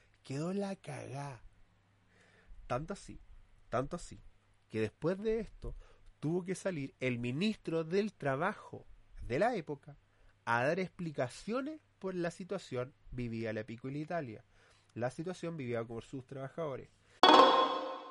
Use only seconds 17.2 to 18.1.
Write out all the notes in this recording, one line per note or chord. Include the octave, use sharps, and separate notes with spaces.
F#4
D#4
C4
C5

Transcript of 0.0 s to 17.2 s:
Quedó la cagá. Tanto así, tanto así, que después de esto tuvo que salir el ministro del Trabajo de la época a dar explicaciones por la situación vivía la Pico en Italia. La situación vivía por sus trabajadores.